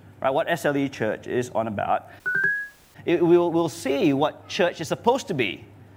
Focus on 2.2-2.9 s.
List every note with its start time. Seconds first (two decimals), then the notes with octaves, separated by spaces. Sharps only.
2.26 F#6
2.35 G6
2.44 G#6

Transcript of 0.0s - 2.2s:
right, what SLE Church is on about.